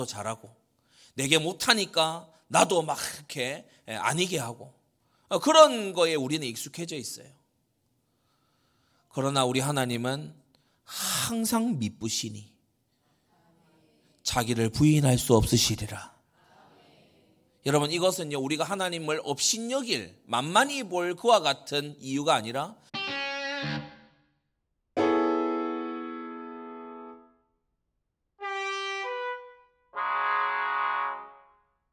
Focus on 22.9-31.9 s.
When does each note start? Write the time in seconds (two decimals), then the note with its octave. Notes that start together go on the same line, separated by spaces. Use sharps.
22.95 G4
23.08 C#4
23.63 D2
24.97 B3 E4 G#4 A4 C#5
28.41 G4
29.04 B4
29.95 C#3 F#3 G#3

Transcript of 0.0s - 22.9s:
잘하고 내게 못하니까 나도 막 이렇게 아니게 하고 어, 그런 거에 우리는 익숙해져 있어요. 그러나 우리 하나님은 항상 미쁘시니 자기를 부인할 수 없으시리라. 여러분 이것은요 우리가 하나님을 업신여길 만만히 볼 그와 같은 이유가 아니라